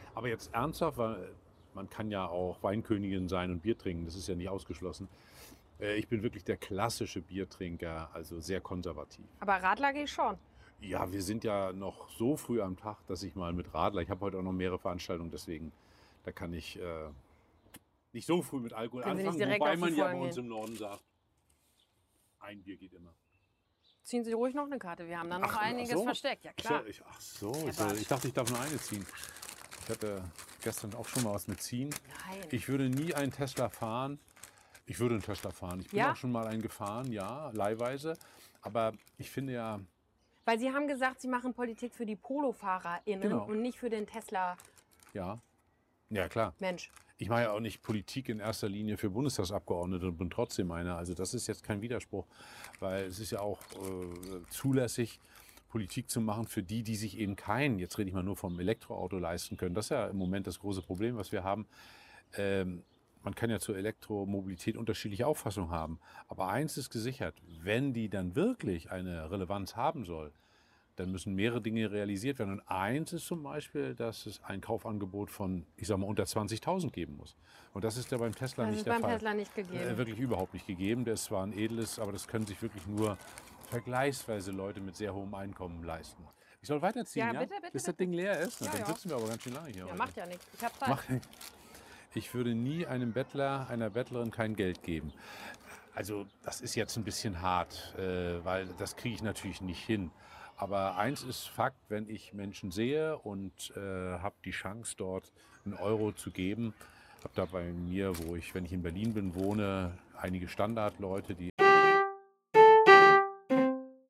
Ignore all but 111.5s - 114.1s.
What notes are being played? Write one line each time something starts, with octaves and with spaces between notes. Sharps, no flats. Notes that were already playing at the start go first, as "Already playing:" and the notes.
G4
A4
G4
C4